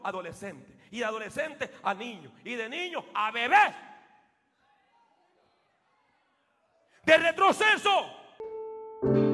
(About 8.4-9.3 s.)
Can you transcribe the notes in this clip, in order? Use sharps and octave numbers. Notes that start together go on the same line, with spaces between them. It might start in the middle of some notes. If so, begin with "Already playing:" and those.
Already playing: A4
C3 A3 D4 A4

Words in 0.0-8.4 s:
a adolescente y de adolescente a niño y de niño a bebé. De retroceso.